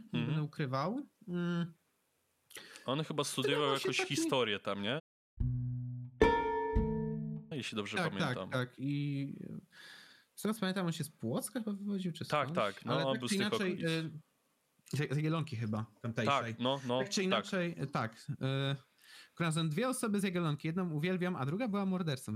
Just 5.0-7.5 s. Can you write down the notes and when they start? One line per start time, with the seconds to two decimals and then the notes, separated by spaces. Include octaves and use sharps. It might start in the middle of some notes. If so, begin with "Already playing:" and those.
5.40 B2
6.22 C#4 A4 A#4
6.76 D#3 A3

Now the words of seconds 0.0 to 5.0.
nie Mhm. będę ukrywał. Mm, On chyba studiował jakąś taki- historię tam, nie?